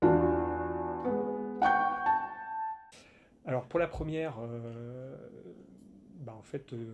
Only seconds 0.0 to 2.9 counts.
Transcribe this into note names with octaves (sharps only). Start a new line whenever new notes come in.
E2 D4 F4 F#4
G#3 B3
F#5 G5 C#6 G6
A5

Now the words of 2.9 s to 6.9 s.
Alors, pour la première, bah, en fait,